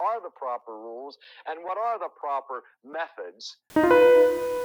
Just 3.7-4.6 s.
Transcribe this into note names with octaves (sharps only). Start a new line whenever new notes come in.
D#4
F4
B4